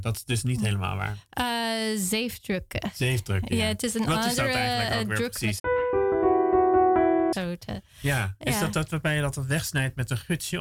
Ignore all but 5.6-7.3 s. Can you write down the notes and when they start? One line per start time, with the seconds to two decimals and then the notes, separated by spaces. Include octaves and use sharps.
5.64 B4
5.93 G4
6.12 E4
6.23 F#4
6.53 F#4
6.74 F#4
6.96 E4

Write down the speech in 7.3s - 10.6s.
drukmethode. ja. is dat dat waarbij je dat dan wegsnijdt met een gutsje?